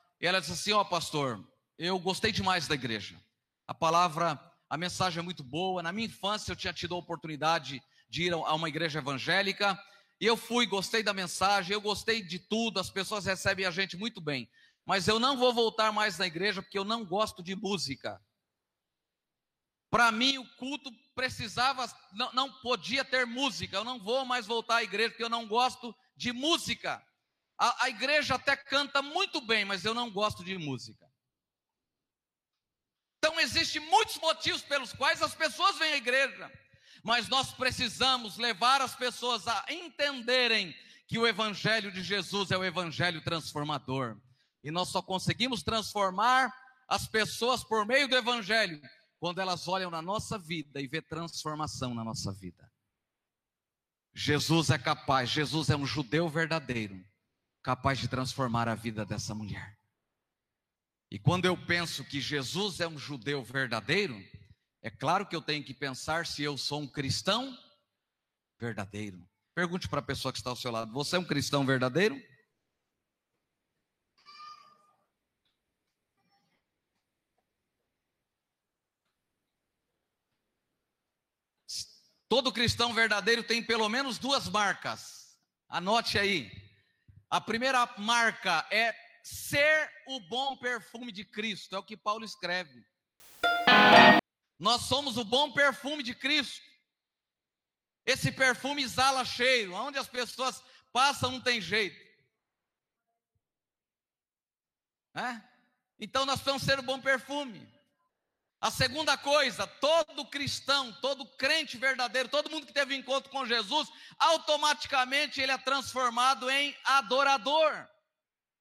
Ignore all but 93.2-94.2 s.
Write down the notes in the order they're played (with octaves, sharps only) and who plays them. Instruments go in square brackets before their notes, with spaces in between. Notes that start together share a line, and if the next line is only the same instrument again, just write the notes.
[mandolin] F5
[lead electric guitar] G#3 B3
[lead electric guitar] G#2 B2 [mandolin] F5 A#5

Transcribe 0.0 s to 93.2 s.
e ela disse assim: Ó, oh, pastor, eu gostei demais da igreja. A palavra, a mensagem é muito boa. Na minha infância eu tinha tido a oportunidade de ir a uma igreja evangélica E eu fui, gostei da mensagem, eu gostei de tudo, as pessoas recebem a gente muito bem. Mas eu não vou voltar mais na igreja porque eu não gosto de música. Para mim, o culto precisava, não, não podia ter música. Eu não vou mais voltar à igreja porque eu não gosto de música. A, a igreja até canta muito bem, mas eu não gosto de música. Então, existem muitos motivos pelos quais as pessoas vêm à igreja, mas nós precisamos levar as pessoas a entenderem que o Evangelho de Jesus é o Evangelho transformador. E nós só conseguimos transformar as pessoas por meio do Evangelho quando elas olham na nossa vida e vê transformação na nossa vida. Jesus é capaz, Jesus é um judeu verdadeiro, capaz de transformar a vida dessa mulher. E quando eu penso que Jesus é um judeu verdadeiro, é claro que eu tenho que pensar se eu sou um cristão verdadeiro. Pergunte para a pessoa que está ao seu lado: você é um cristão verdadeiro? Todo cristão verdadeiro tem pelo menos duas marcas. Anote aí. A primeira marca é ser o bom perfume de Cristo, é o que Paulo escreve.